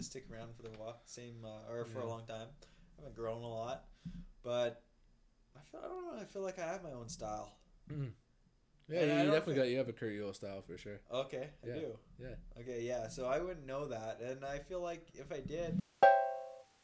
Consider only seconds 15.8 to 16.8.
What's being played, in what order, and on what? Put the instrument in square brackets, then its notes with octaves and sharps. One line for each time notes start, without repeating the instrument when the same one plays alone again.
[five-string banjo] C5 C#5 E5 [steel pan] G5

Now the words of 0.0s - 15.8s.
to stick around for the same uh, or for Yeah. a long time. I haven't grown a lot, but I feel I don't know. I feel like I have my own style. Mhm. Yeah, And you, definitely think- got you have a Kurt Yule style for sure. Okay, I Yeah. do. Yeah. Okay, yeah. So I wouldn't know that, and I feel like if I did,